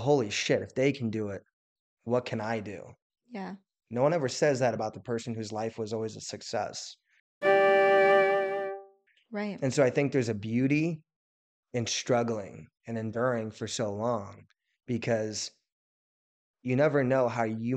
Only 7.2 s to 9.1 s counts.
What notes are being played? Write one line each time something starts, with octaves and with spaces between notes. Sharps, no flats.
G4 D5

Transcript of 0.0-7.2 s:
holy shit, if they can do it, what can I do? Yeah. No one ever says that about the person whose life was always a success.